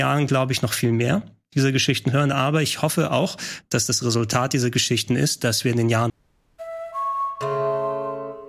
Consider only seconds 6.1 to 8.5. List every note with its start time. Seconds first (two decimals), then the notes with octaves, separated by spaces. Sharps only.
6.59 E5
6.93 C#6
7.41 C#3 A3 C6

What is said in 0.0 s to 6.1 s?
Jahren, glaube ich, noch viel mehr dieser Geschichten hören. Aber ich hoffe auch, dass das Resultat dieser Geschichten ist, dass wir in den Jahren